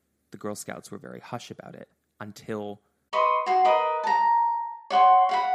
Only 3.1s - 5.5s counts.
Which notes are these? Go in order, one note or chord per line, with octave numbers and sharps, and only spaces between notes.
B4 D#5 C6 C#6
F#4 C6
A#4 B4 D#5 D#6
A5 A#5
C#5 F#5 C6 C#6
F5 F#5 B5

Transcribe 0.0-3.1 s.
the Girl Scouts were very hush about it until